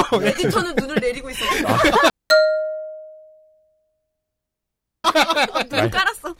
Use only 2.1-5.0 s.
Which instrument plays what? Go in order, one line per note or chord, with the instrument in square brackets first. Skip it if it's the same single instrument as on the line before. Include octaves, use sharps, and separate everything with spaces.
[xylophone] D#5 F6